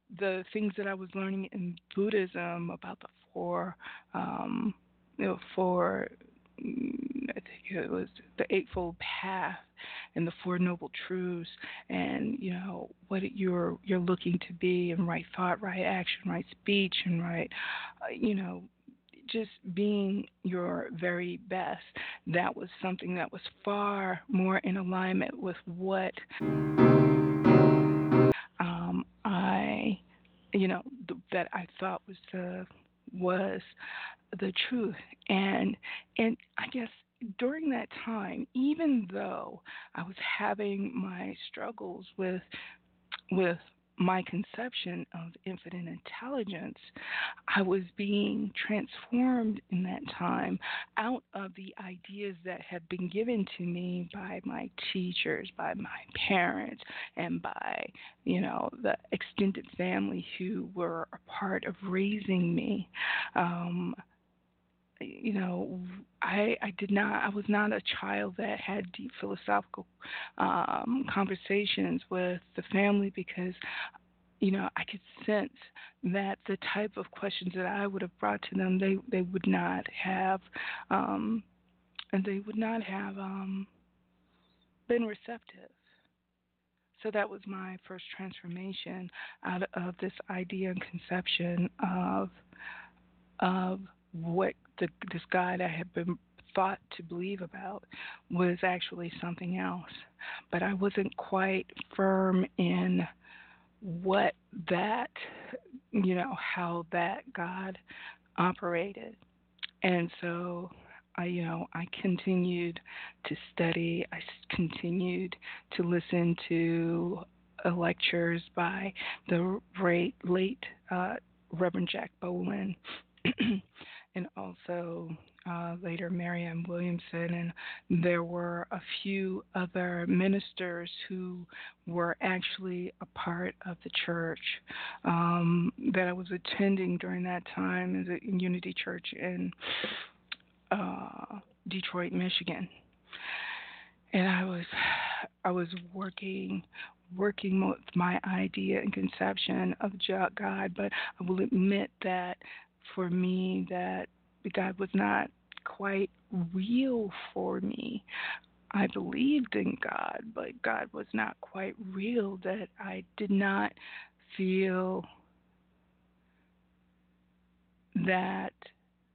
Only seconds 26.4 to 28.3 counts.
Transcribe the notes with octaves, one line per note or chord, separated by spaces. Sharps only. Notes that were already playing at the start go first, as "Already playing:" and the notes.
Already playing: D2 C3 D#3
D2 C3 D#3
D2 C3 D#3 F#3
C3 D#3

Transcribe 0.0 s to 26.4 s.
the things that I was learning in Buddhism about the four, um, you know, four, mm, I think it was the Eightfold Path and the Four Noble Truths, and you know what you're you're looking to be, and right thought, right action, right speech, and right, uh, you know, just being your very best. That was something that was far more in alignment with what